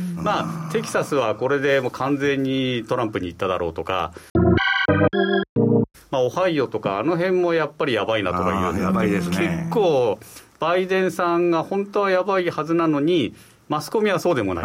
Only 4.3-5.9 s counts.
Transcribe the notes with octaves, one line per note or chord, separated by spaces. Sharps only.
F2 A#2 F#3 E4 F4
G5 B5 C#6 F#6 G6
G2 D#3 D4 B4 D#5 G5
G3 F4 G#6
A#2 D3 G#3 A#3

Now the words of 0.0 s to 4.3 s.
まあ、テキサスはこれでもう完全にトランプに行っただろうとか、